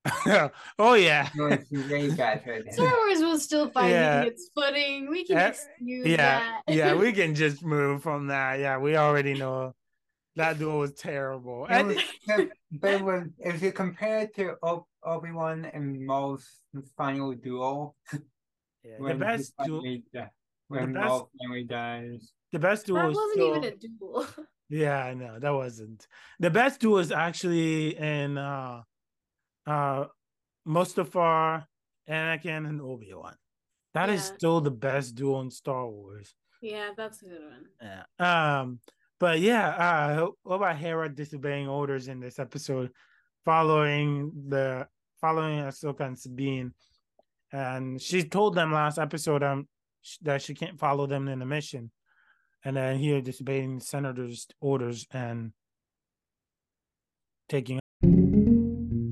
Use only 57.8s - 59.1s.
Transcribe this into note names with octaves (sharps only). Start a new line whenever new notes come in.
F1 E2 C#3 F3
G3
F#3
G#3
A#3
A#2